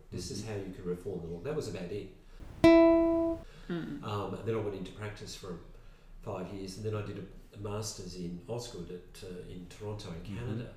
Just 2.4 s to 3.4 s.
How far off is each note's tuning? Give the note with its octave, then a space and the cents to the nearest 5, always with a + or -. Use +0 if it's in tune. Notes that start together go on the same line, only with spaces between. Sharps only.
E4 +10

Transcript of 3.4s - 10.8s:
Mm. Um, and then I went into practice for five years, and then I did a, a master's in Osgoode at, uh, in Toronto, in Canada.